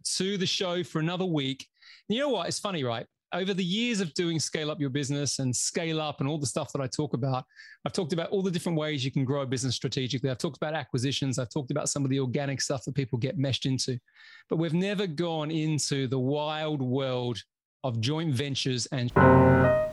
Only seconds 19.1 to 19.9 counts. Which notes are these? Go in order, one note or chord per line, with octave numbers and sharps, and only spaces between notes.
F#1 C3
D#5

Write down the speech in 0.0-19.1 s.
to the show for another week. You know what? It's funny, right? Over the years of doing scale up your business and scale up and all the stuff that I talk about, I've talked about all the different ways you can grow a business strategically. I've talked about acquisitions. I've talked about some of the organic stuff that people get meshed into. But we've never gone into the wild world of joint ventures and